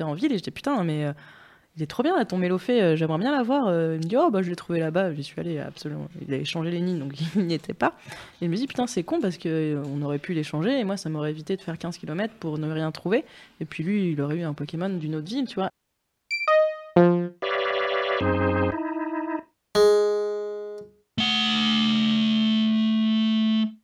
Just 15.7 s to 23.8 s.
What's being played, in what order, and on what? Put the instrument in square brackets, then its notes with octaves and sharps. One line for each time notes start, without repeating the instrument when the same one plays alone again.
[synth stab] D7
D#5
F3
[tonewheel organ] G4 B4 C#5 D5 E5 F5
F#2 C4 D#4 G#4 C5
D#4 E4
[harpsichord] G#3
[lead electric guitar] A3 F#5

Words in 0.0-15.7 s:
en ville. Et j'étais putain, mais il est trop bien ton Mélofée, j'aimerais bien l'avoir. Il me dit, oh bah je l'ai trouvé là-bas, j'y suis allé absolument. Il avait changé les lignes donc il n'y était pas. Et il me dit, putain, c'est con parce que on aurait pu les changer et moi ça m'aurait évité de faire 15 km pour ne rien trouver. Et puis lui, il aurait eu un Pokémon d'une autre ville, tu vois.